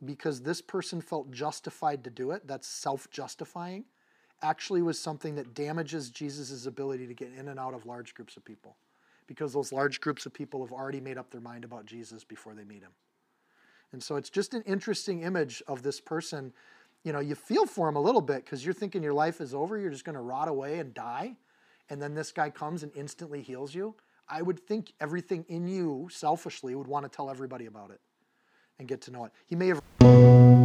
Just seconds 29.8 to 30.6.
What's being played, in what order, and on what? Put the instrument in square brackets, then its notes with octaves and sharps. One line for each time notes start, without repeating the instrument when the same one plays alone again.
[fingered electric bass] B2 B3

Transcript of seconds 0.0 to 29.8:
because this person felt justified to do it, that's self justifying actually was something that damages Jesus' ability to get in and out of large groups of people because those large groups of people have already made up their mind about Jesus before they meet him. And so it's just an interesting image of this person. You know, you feel for him a little bit because you're thinking your life is over, you're just going to rot away and die. And then this guy comes and instantly heals you. I would think everything in you selfishly would want to tell everybody about it and get to know it. He may have